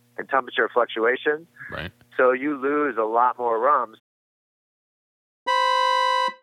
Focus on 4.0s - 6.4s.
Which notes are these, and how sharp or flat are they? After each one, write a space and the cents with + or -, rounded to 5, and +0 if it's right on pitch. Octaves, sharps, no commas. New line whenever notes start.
C5 -10 B5 +0